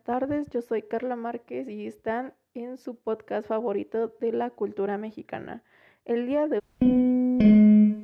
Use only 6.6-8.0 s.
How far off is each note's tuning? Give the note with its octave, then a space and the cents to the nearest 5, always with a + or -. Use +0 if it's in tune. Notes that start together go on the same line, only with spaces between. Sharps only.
B3 +30
G#3 +30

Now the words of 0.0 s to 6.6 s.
tardes. Yo soy Carla Márquez y están en su podcast favorito de la cultura mexicana. El día de